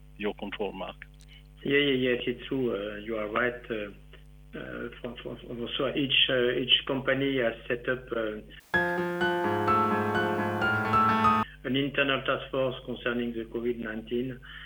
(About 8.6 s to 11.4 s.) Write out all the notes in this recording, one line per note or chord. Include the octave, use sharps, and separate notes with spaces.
F3 G#6
F3
F3 F#6
G#2
A3 E6
G#2
F3 F#6
G#2
A2 F6
A3
E6
A3
D#6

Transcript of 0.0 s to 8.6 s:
your control, Mark. Yeah, yeah, yes, it's true. Uh, you are right. Uh, uh, each uh, each company has set up uh,